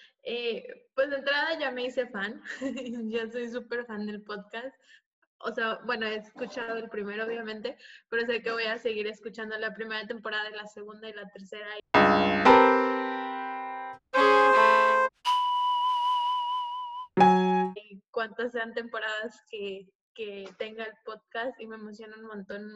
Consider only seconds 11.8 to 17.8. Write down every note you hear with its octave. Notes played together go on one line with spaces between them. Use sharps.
C#2 G2
C4 G4 A#4 B4 G5 A5
C#4 G#4 C5
A3 B5
B5
F#3 G#5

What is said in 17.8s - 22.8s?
y cuántas sean temporadas que, que tenga el podcast y me emociona un montón, un